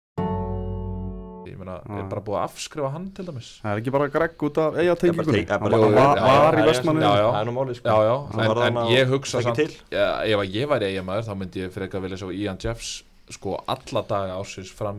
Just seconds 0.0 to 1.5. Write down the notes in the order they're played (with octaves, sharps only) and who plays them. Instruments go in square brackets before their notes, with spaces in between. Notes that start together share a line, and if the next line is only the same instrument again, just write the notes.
[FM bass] G1 [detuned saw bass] F#2 [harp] F#3 [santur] A3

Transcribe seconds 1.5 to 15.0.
ég meina, Já. er bara búið að afskrifa hann til dæmis. Það er ekki bara Greg út af eiga tengingunni? Það er Hann bara- var, í Vestmannu já, já. Það er sko. Svo en, ég hugsa ef að ég væri eiginmaður þá myndi ég frekar vilja sjá Ian Jeffs sko alla daga ásins fram